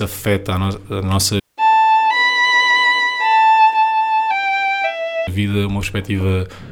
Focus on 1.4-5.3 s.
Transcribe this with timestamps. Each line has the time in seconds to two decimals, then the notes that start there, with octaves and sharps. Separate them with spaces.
1.59 A5
2.13 B5
3.21 A5
3.76 A5
4.30 G5
4.84 E5